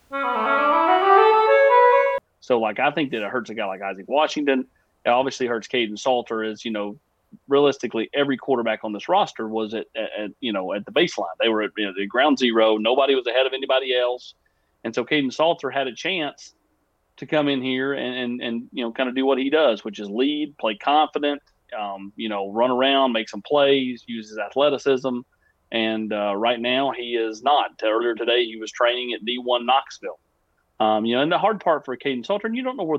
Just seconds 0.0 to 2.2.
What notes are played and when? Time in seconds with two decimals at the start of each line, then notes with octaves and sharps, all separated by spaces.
0.13 C#4
0.24 B3
0.35 A3
0.46 C#4
0.58 D4
0.73 E4
0.88 F#4
1.02 G4
1.17 A4
1.32 A4
1.48 C#5
1.70 B4
1.93 C#5